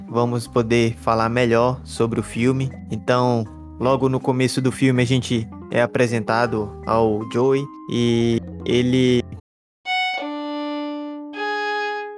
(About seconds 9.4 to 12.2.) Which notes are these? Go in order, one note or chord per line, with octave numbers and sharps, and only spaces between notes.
F#5
D4
G#4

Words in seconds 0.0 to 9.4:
Vamos poder falar melhor sobre o filme. Então, logo no começo do filme a gente é apresentado ao Joey e ele